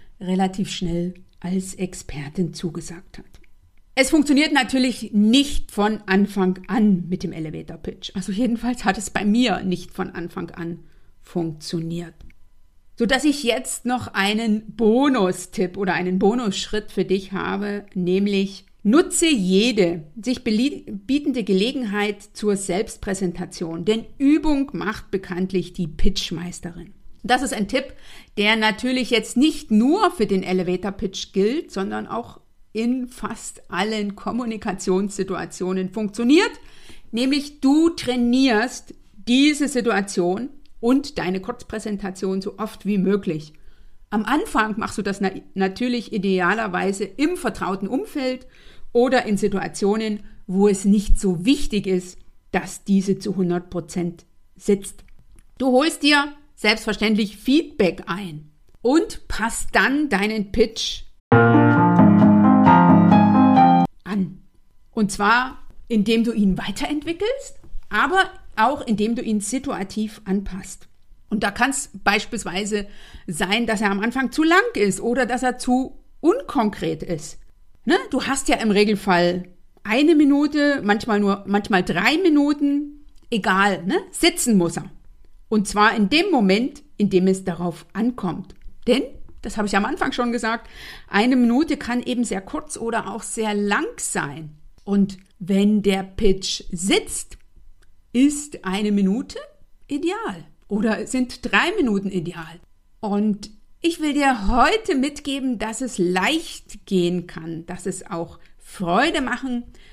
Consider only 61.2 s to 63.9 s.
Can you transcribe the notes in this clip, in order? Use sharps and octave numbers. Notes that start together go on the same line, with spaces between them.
A#2
D4
F3
G#2
G#2
C4
F3 A#5
G#2
G#2 G#5
C4
F3 G5